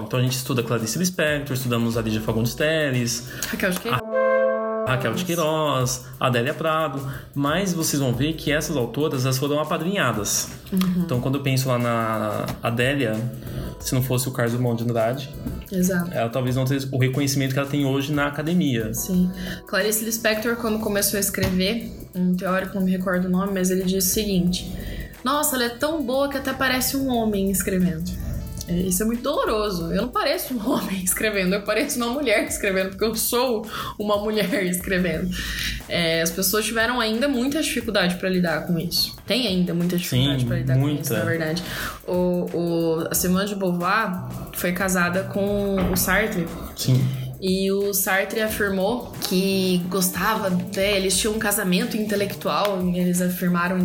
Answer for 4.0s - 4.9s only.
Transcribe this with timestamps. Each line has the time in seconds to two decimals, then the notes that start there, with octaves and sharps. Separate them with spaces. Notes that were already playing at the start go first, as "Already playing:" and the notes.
Already playing: A3
4.12 C5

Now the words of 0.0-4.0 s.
Então a gente estuda Clarice Lispector, estudamos a Lídia Fagundes Teres, Raquel de Queiroz.